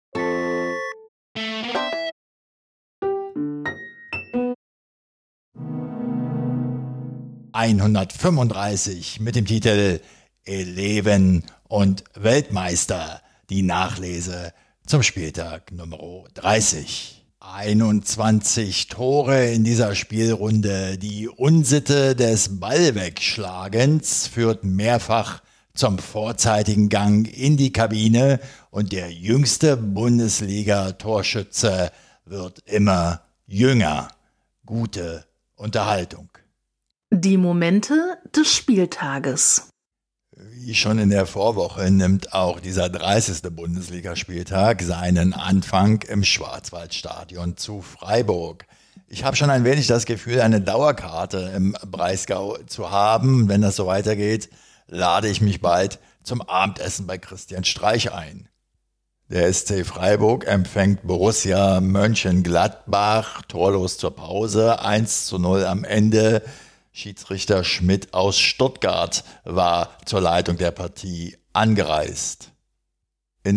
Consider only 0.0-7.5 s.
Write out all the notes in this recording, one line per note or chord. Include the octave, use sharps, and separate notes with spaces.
F2 A4 C5 C#6 A6 B6
A3
A#3 B3
B3 C4 D4 E5
E3
G4
D3
A#6
E7
B3
C3 D#3 A3 B3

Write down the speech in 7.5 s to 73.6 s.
135 mit dem Titel Eleven und Weltmeister, die Nachlese zum Spieltag Nummer 30. 21 Tore in dieser Spielrunde. Die Unsitte des Ballwegschlagens führt mehrfach zum vorzeitigen Gang in die Kabine und der jüngste Bundesliga-Torschütze wird immer jünger. Gute Unterhaltung. Die Momente des Spieltages. Wie schon in der Vorwoche nimmt auch dieser 30. Bundesligaspieltag seinen Anfang im Schwarzwaldstadion zu Freiburg. Ich habe schon ein wenig das Gefühl, eine Dauerkarte im Breisgau zu haben. Wenn das so weitergeht, lade ich mich bald zum Abendessen bei Christian Streich ein. Der SC Freiburg empfängt Borussia Mönchengladbach torlos zur Pause 1 zu 0 am Ende. Schiedsrichter Schmidt aus Stuttgart war zur Leitung der Partie angereist. In